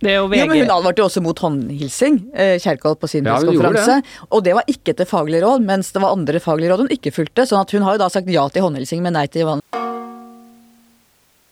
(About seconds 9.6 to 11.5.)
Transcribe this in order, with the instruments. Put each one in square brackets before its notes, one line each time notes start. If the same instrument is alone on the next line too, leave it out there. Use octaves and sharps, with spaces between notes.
[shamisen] A#3 F#4